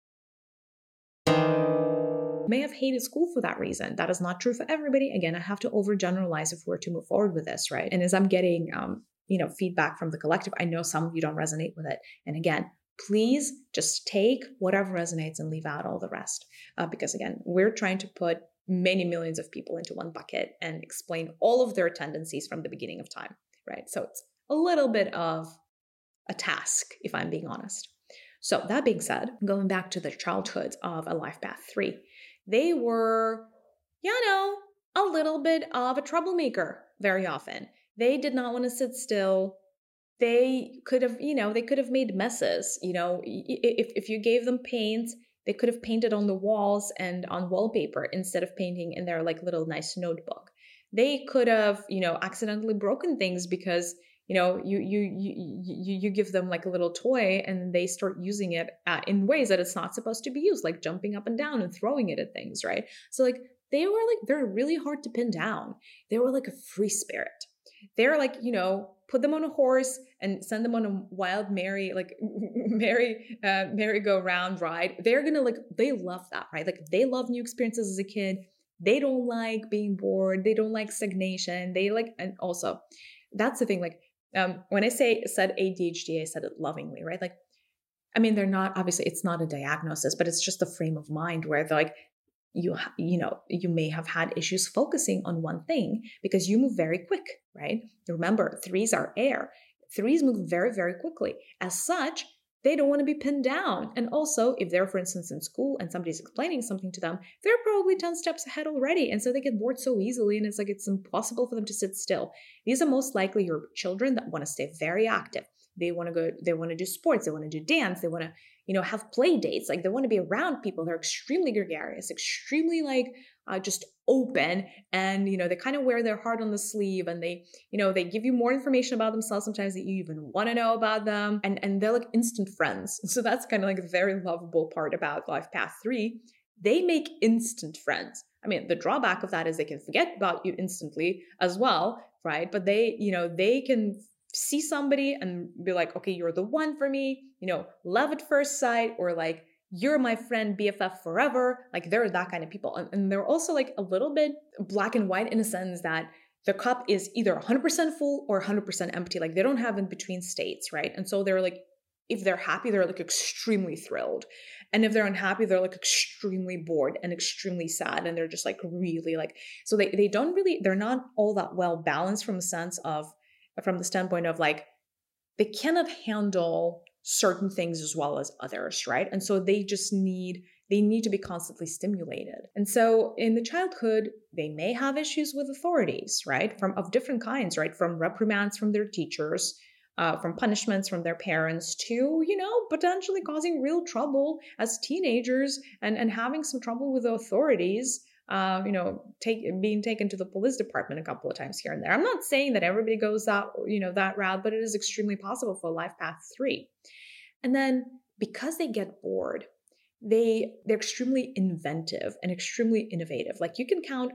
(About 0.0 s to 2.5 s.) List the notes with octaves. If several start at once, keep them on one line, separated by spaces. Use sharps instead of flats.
D#3 E3 D4 C5 D#5 G5